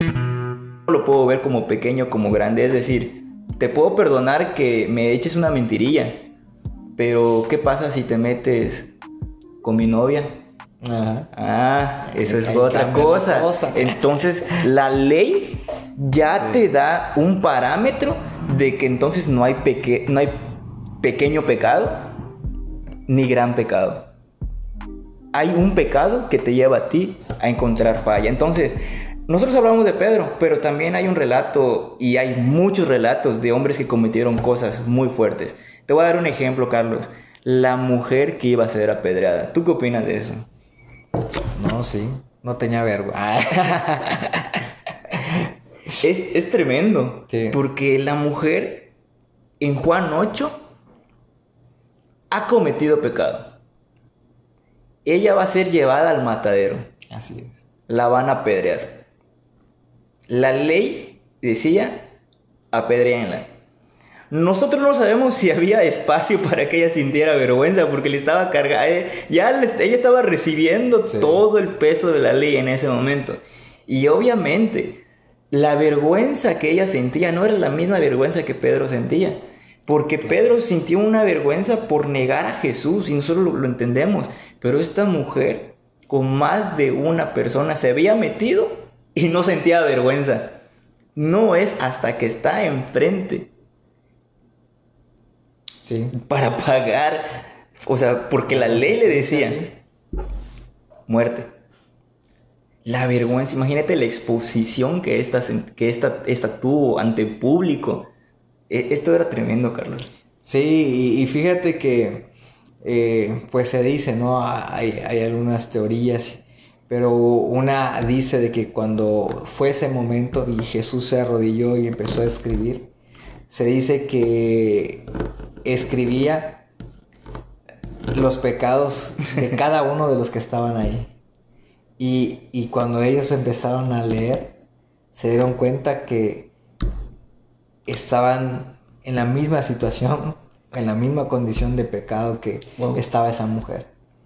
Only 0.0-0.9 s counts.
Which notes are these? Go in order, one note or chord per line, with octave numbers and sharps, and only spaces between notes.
E3
A#2
B2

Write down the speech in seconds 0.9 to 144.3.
lo puedo ver como pequeño, como grande. Es decir, te puedo perdonar que me eches una mentirilla, pero ¿qué pasa si te metes con mi novia. Ah, eso es otra cosa. Entonces, la ley ya te da un parámetro de que entonces no hay, no hay pequeño pecado ni gran pecado. Hay un pecado que te lleva a ti a encontrar falla. Entonces, nosotros hablamos de Pedro, pero también hay un relato y hay muchos relatos de hombres que cometieron cosas muy fuertes. Te voy a dar un ejemplo, Carlos la mujer que iba a ser apedreada. ¿Tú qué opinas de eso? No, sí, no tenía vergüenza. es, tremendo. Porque la mujer en Juan 8 ha cometido pecado. Ella va a ser llevada al matadero. Así es. La van a apedrear. La ley decía, apedreenla. Nosotros no sabemos si había espacio para que ella sintiera vergüenza porque le estaba cargando, eh, ya ella estaba recibiendo todo el peso de la ley en ese momento. Y obviamente la vergüenza que ella sentía no era la misma vergüenza que Pedro sentía. Porque Pedro sintió una vergüenza por negar a Jesús y nosotros lo, lo entendemos. Pero esta mujer con más de una persona se había metido y no sentía vergüenza. No es hasta que está enfrente para pagar, o sea, porque la ley le decía muerte. La vergüenza, imagínate la exposición que esta, que esta, esta tuvo ante el público. E, esto era tremendo, Carlos. Sí, y, fíjate que, eh, pues se dice, ¿no? Hay, hay algunas teorías, pero una dice de que cuando fue ese momento y Jesús se arrodilló y empezó a escribir, se dice que escribía los pecados de cada uno de los que estaban ahí. Y, y cuando ellos empezaron a leer, se dieron cuenta que estaban en la misma situación, en la misma condición de pecado que estaba esa mujer.